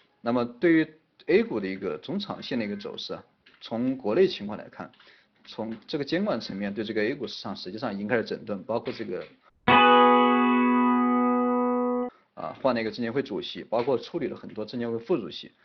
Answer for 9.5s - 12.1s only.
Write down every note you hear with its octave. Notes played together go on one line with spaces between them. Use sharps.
B3 F#4 G#4 B4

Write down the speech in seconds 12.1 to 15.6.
啊换了一个证监会主席，包括处理了很多证监会副主席。